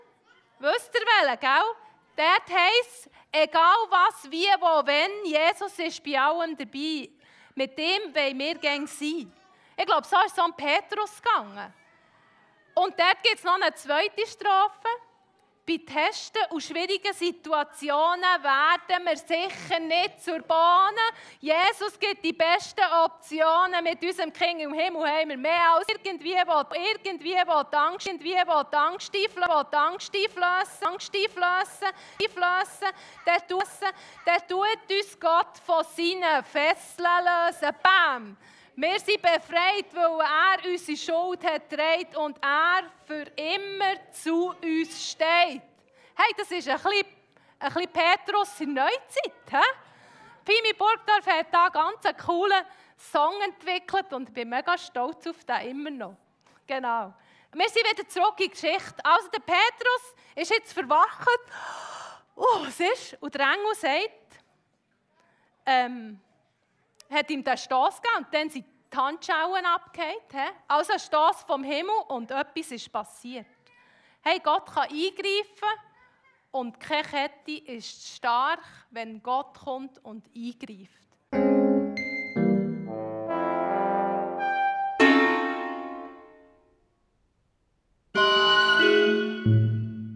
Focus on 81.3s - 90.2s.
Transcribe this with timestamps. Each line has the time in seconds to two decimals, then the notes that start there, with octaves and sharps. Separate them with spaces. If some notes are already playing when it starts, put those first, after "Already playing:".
81.33 G#3 C4 C#4
81.97 C7
82.36 E3 G3 A#3
82.87 A2
83.28 F2 E4
83.67 G3
84.39 G5
85.00 C4 C#4 D#4 F4 F#4 A4
88.15 A3 G4 D#5 C6 F#6
88.79 E4 F#4 G#4
89.46 A2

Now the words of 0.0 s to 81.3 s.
Wisst ihr welchen, gell? Dort heisst, egal was, wie, wo, wenn, Jesus ist bei allem dabei. Mit dem wollen wir gerne sein. Ich glaube, so ist es um Petrus gegangen. Und dort gibt es noch eine zweite Strophe. Bei Testen und schwierigen Situationen werden wir sicher nicht zur Bahn. Jesus gibt die besten Optionen. Mit unserem Kind im Himmel haben wir mehr als irgendwie, wo irgendwie wo Angst, irgendwie wo Angst einflößen, wo Angst einflößen, Angst einflößen, einflößen. Der tut, der tut uns Gott von seinen Fesseln lösen. Bam! Wir sind befreit, weil er unsere Schuld hat trägt und er für immer zu uns steht. Hey, das ist ein bisschen, ein bisschen Petrus in Neuzeit. He? Pimi Burgdorf hat da ganz einen coolen Song entwickelt und ich bin mega stolz auf den immer noch. Genau. Wir sind wieder zurück in die Geschichte. Also der Petrus ist jetzt verwacht. Oh, was ist? Und der Engel sagt, ähm, hat ihm den Stoß gegeben und dann sind die Handschauen abgehakt. Also ein Stoß vom Himmel und etwas ist passiert. Hey, Gott kann eingreifen und keine Kette ist stark, wenn Gott kommt und eingreift.